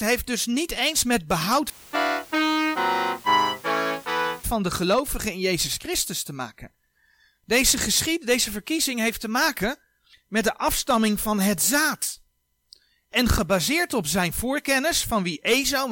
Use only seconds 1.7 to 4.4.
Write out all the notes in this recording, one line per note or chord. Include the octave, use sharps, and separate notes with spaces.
D4 E4 F#4 B4 F5
D#4
A#2 F#3 C4 B4 A#5
G#2 C3 B5
E3 A3 C#4
E3 B3 A4 B4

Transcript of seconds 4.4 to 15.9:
van de gelovigen in Jezus Christus te maken. Deze geschied, deze verkiezing heeft te maken met de afstamming van het zaad. En gebaseerd op zijn voorkennis van wie Esau